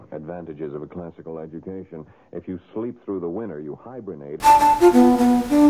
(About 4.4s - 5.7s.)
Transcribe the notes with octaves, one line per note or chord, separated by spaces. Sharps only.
A5
A5
F4
B3
B3
D4